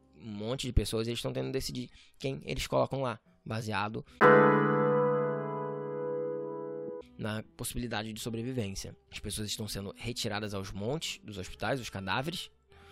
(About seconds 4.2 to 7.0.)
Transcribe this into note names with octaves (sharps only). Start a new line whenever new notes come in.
D3 G#3 A3 E4 G#4 B4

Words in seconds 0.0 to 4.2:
um monte de pessoas, e eles estão tendo que decidir quem eles colocam lá, baseado